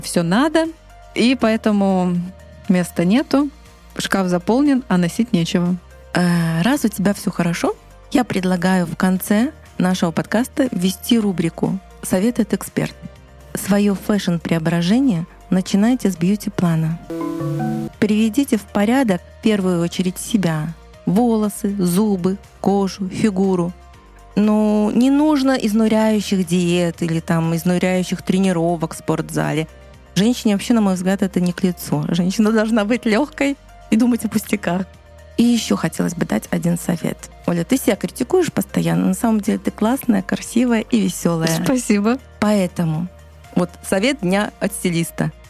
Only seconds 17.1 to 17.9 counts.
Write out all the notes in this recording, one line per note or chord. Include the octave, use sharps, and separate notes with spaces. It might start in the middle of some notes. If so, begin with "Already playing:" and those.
Already playing: E3
D4
D3
A3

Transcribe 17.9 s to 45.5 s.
Приведите в порядок в первую очередь себя, волосы, зубы, кожу, фигуру. Но не нужно изнуряющих диет или там изнуряющих тренировок в спортзале. Женщине вообще, на мой взгляд, это не к лицу. Женщина должна быть легкой и думать о пустяках. И еще хотелось бы дать один совет. Оля, ты себя критикуешь постоянно. На самом деле ты классная, красивая и веселая. Спасибо. Поэтому вот совет дня от стилиста.